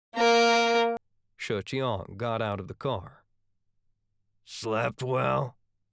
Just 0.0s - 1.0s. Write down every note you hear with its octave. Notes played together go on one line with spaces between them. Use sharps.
A#3 A#4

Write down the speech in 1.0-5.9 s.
Shi Qiang got out of the car. Slept well?